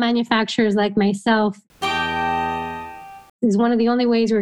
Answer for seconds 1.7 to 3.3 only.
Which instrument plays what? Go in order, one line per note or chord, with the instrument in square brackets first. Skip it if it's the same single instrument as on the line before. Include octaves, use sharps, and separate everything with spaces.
[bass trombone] E2 [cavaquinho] G4 G5 D6 [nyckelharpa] D#5 A5